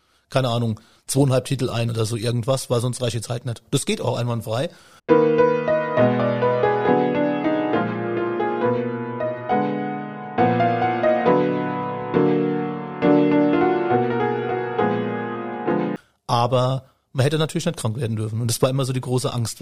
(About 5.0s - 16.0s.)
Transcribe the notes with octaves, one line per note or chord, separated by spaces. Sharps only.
D#3 A#3 B4
B4
D#5
B2 G#3 B3 D#5
D5
B4
G#4
D3 F#3 B3 G#4
D4
D#4
A#2 F3 G#3 F4
F4
G#4
B2 A#3 B4
D#5
D3 G#3 B3 F#5
A#2 F3 B3 F#5
F5
F#5
D#5
D3 F#3 B3 B4
D3 F#3 A#3
D3 F#3 A#3 D4
D4
F4
F#4
B2 A#3 F#4
A#4
G#4
F#4
A#2 F3 G#3 B3 G#4
D3 F3 G#3 B3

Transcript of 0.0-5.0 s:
keine Ahnung, zweieinhalb Titel ein oder so irgendwas, weil sonst reicht die Zeit nicht. Das geht auch einwandfrei.